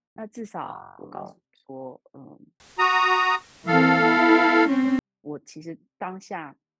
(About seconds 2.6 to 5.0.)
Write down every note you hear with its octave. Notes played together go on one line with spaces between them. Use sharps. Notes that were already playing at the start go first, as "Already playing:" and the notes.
F#4 A#5 D#6
E3 A#3 C4 A4 F5
B3 E4
C4 C#4